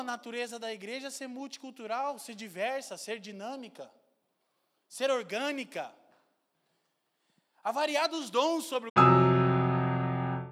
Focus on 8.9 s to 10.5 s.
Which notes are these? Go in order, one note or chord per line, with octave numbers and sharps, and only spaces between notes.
F2 C3 F#3 G#5 D#6 E6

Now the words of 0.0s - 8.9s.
natureza da igreja ser multicultural, ser diversa, ser dinâmica, ser orgânica. Há variados dons sobre